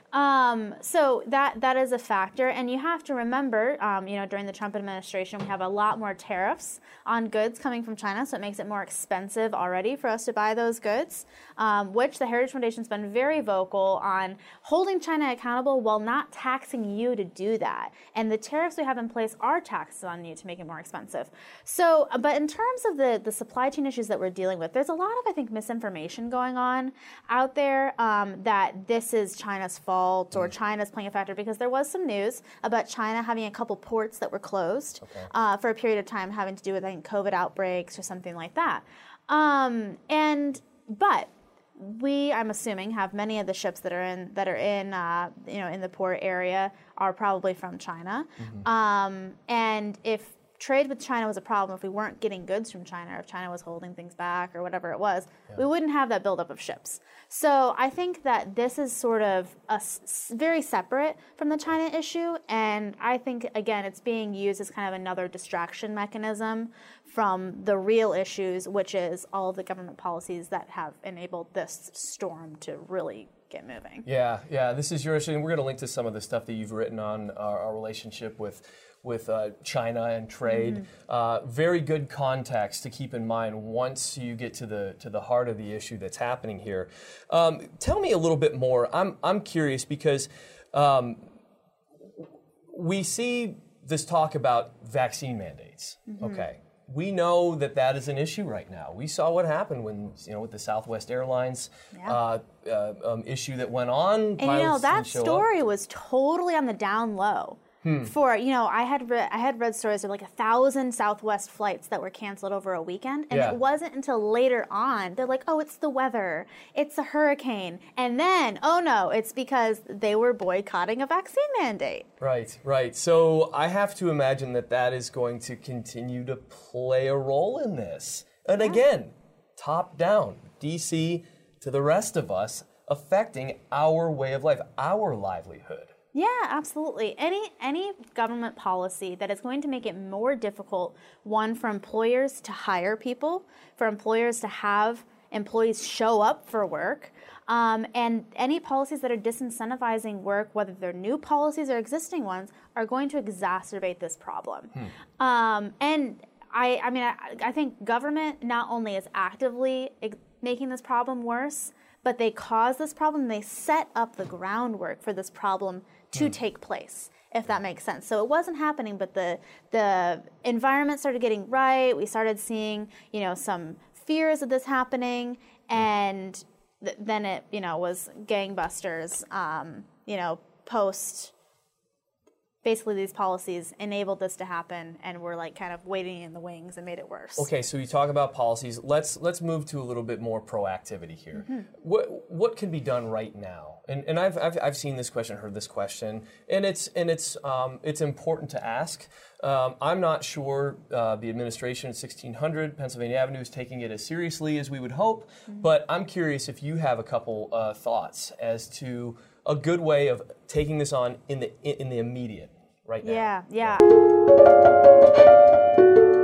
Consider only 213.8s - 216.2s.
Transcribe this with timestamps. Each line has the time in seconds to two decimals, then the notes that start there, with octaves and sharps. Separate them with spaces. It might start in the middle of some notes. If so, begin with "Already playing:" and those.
Already playing: F4 G#4
213.90 A4
214.28 C#5
214.38 D5
214.46 F5
214.65 F5
214.84 C#5
215.02 D5
215.18 D5
215.27 F5
215.53 F5
215.78 F#4
215.96 A4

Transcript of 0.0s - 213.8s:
Um, so that that is a factor, and you have to remember, um, you know, during the Trump administration, we have a lot more tariffs on goods coming from China, so it makes it more expensive already for us to buy those goods. Um, which the Heritage Foundation's been very vocal on holding China accountable while not taxing you to do that. And the tariffs we have in place are taxes on you to make it more expensive. So, but in terms of the the supply chain issues that we're dealing with, there's a lot of I think misinformation going on out there um, that this is China's fault or China's playing a factor because there was some news about China having a couple ports that were closed uh, for a period of time, having to do with I think COVID outbreaks or something like that. Um, and but we, I'm assuming, have many of the ships that are in that are in uh, you know in the port area are probably from China. Um, and if trade with China was a problem, if we weren't getting goods from China, or if China was holding things back, or whatever it was, we wouldn't have that buildup of ships. So I think that this is sort of a very separate from the China issue, and I think again it's being used as kind of another distraction mechanism from the real issues, which is all the government policies that have enabled this storm to really get moving. Yeah, yeah. This is your issue, and we're going to link to some of the stuff that you've written on our, our relationship with with uh, China and trade. Uh, very good context to keep in mind once you get to the to the heart of the issue that's happening here. Um, tell me a little bit more. I'm I'm curious because. Um, we see this talk about vaccine mandates. Okay. We know that that is an issue right now. We saw what happened when, you know, with the Southwest Airlines Yeah. uh, uh, um, issue that went on. And you know that didn't up. story was totally on the down low. Hmm. For you know, I had re- I had read stories of like a thousand Southwest flights that were canceled over a weekend, and Yeah. it wasn't until later on they're like, "Oh, it's the weather, it's a hurricane," and then, "Oh no, it's because they were boycotting a vaccine mandate." Right, right. So I have to imagine that that is going to continue to play a role in this. And again, top down, DC to the rest of us, affecting our way of life, our livelihood. Yeah, absolutely. Any any government policy that is going to make it more difficult, one for employers to hire people, for employers to have employees show up for work, um, and any policies that are disincentivizing work, whether they're new policies or existing ones, are going to exacerbate this problem. Um, and I, I mean, I, I think government not only is actively ex- making this problem worse, but they cause this problem. They set up the groundwork for this problem to take place, if that makes sense. So it wasn't happening, but the the environment started getting right. We started seeing, you know, some fears of this happening, and th- then it you know was gangbusters. Um, you know, post basically these policies enabled this to happen and were like kind of waiting in the wings and made it worse. Okay, so you talk about policies. Let's let's move to a little bit more proactivity here. Mm-hmm. What what can be done right now? And and I've, I've I've seen this question, heard this question, and it's and it's um, it's important to ask. Um, I'm not sure uh, the administration at 1600 Pennsylvania Avenue is taking it as seriously as we would hope, mm-hmm. but I'm curious if you have a couple uh, thoughts as to a good way of taking this on in the in the immediate right now. Yeah, yeah, yeah.